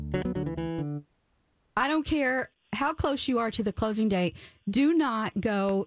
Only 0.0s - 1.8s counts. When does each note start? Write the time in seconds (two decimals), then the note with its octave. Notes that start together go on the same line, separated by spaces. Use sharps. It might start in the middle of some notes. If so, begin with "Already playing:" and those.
Already playing: D2
0.14 D3 F#3
0.25 F#3 B3
0.35 D3 F#3
0.46 E3
0.57 E3
0.78 D3